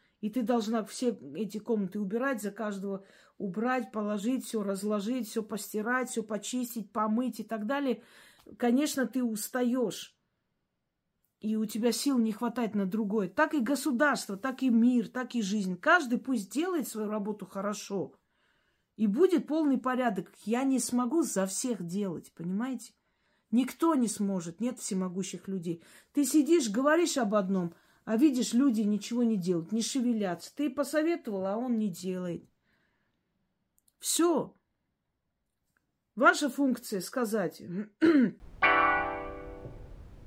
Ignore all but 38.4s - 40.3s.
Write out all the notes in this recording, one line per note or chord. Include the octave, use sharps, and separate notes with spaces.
E3 D4 G4 C#5 F#5